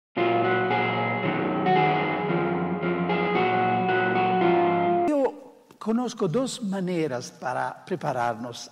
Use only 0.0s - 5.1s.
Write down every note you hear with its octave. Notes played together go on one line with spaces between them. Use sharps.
A#2 F#3 F4
F#4
A#2 F#3 G#4
F#2 D#3 F#3
F#4
F#2 D#3 F#3 G#4
F#2 F3
F#2 F3
G#4
A#2 F#3 F#4
A#2 F#3 F#4
F#4
G#2 F3 F4